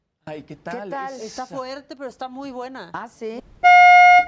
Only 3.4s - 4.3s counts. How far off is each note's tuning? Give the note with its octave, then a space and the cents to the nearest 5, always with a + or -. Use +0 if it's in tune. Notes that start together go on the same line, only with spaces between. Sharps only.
F5 +45